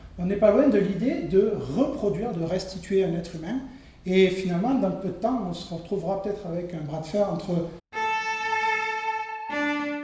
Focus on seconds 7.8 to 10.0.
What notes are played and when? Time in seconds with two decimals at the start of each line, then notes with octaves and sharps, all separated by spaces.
7.94 A4 A5
9.50 D4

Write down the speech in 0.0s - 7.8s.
on n'est pas loin de l'idée de reproduire, de restituer un être humain. Et finalement, dans peu de temps, on se retrouvera peut-être avec un bras de fer entre